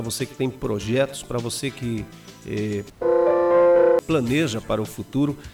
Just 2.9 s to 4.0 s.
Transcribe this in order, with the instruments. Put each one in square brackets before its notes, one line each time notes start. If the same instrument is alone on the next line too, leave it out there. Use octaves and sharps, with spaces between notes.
[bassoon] F3 [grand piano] B4
[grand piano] D5
C5
B4